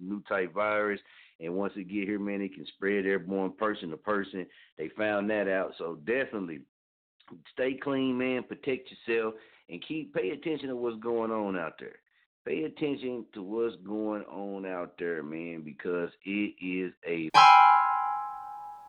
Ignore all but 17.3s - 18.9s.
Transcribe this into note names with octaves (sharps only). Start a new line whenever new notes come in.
G5 G#5 B5 C6 E6 F6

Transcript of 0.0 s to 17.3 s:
new type virus, and once it get here, man, it can spread airborne person to person. They found that out, so definitely stay clean, man. Protect yourself, and keep pay attention to what's going on out there. Pay attention to what's going on out there, man, because it is a